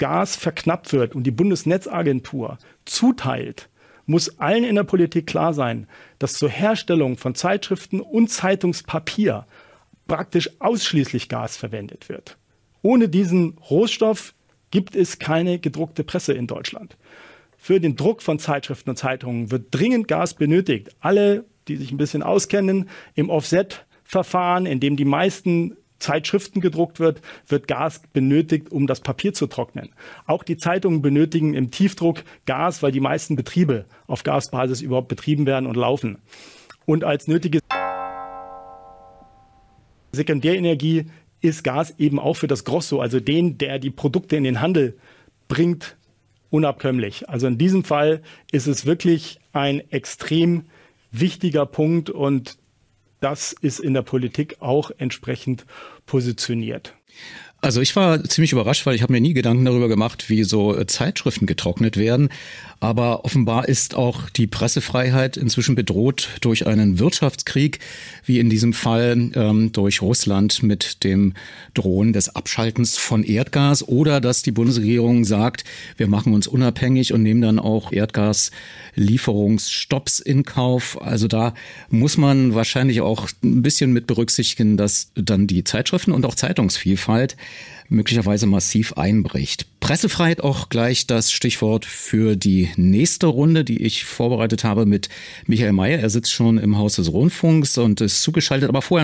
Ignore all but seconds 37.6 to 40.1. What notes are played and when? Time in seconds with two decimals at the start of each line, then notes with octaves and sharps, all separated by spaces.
37.71 F#2 C#4 G5 A5 C6 E6